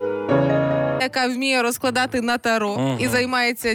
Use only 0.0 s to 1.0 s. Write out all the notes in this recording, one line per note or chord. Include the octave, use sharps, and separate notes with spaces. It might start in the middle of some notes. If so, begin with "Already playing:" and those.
Already playing: G#2 G#4 A#4 B4
E2 C#3 E3 C#5
D#5
D#5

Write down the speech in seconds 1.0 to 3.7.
яка вміє розкладати на таро Мгм. і займається